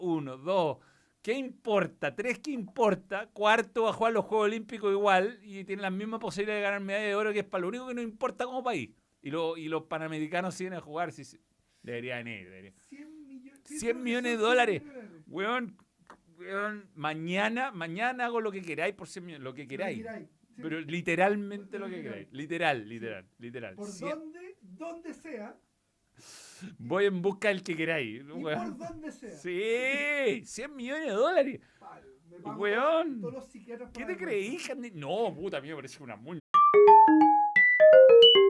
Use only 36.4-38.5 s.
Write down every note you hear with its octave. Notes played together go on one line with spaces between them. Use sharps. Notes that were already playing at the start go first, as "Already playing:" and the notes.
D6
G#4
A5
D#4
G#5
B6
D#5
C5
A#4
F#7
G4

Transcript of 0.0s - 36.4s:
Uno, dos, ¿qué importa? Tres, ¿qué importa? Cuarto, va a jugar los Juegos Olímpicos igual y tiene la misma posibilidad de ganar medalla de oro, que es para lo único que nos importa como país. Y, lo- y los panamericanos siguen a jugar, sí, sí. deberían ir, deberían. 100 millones, 100 millones de dólares. Weón, mañana, mañana hago lo que queráis por 100 millones, lo que queráis. Sí. Pero literalmente Lo que que queráis. Literal, literal, literal. Por Cien- donde, donde sea, Voy en busca del que queráis. y weón. por donde sea. Sí, 100 millones de dólares. Vale, me pago Weón. Todos los psiquiatras ¿Qué te creí? No, puta, a mí me parece una muy